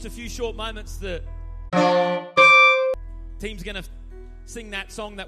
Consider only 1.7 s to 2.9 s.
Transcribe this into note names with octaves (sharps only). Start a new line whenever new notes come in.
F3 D4
C5 D6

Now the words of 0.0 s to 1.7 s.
a few short moments, the